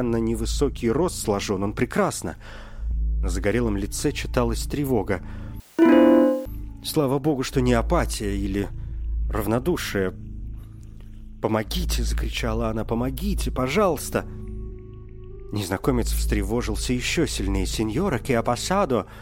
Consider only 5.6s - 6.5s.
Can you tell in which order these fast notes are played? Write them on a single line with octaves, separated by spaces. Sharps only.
E4 F4 B3 D4 C5